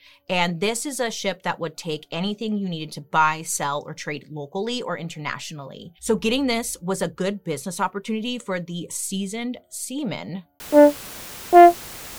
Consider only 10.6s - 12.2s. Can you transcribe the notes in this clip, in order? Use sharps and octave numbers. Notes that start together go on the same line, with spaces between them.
D4
F4